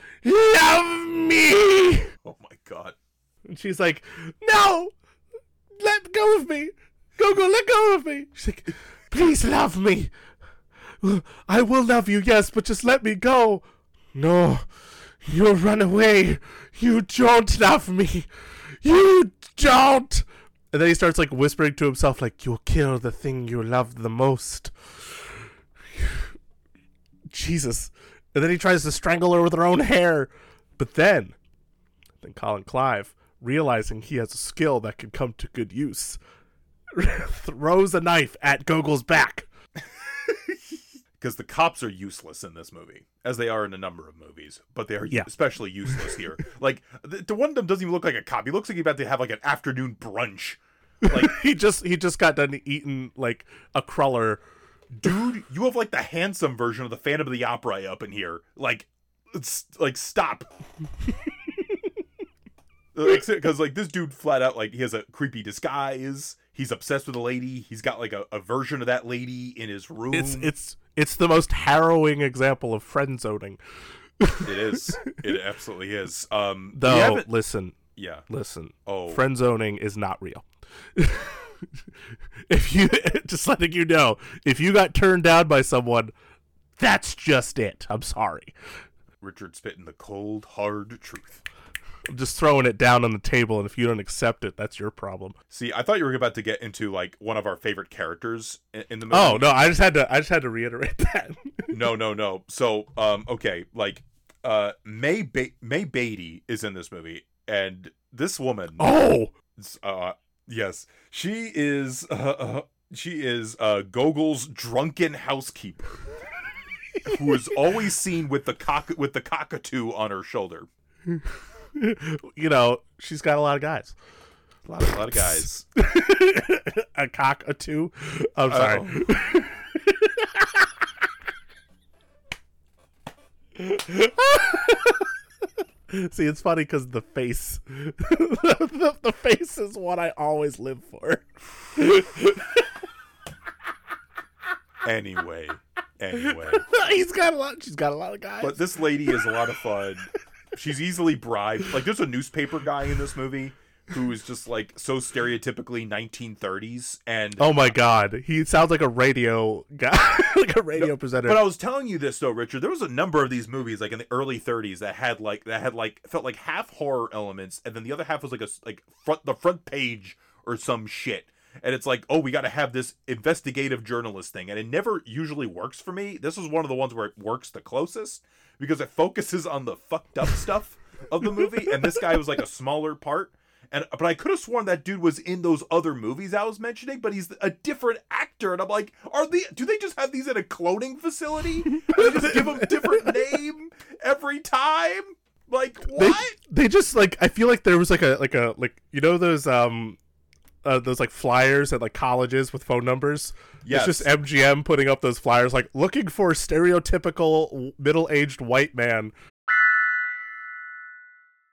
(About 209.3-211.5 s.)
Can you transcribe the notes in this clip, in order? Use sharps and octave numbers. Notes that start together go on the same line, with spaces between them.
E6 F#6 A6 B6 C7